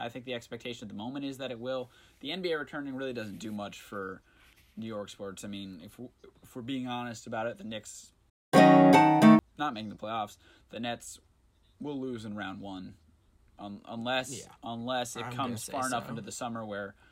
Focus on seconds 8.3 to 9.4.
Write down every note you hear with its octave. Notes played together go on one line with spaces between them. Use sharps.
D#3 F#3 C#4 D#5
D#3 F#5 A5
D#3 A3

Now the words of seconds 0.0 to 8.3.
I think the expectation at the moment is that it will. The NBA returning really doesn't do much for New York sports. I mean, if if we're being honest about it, the Knicks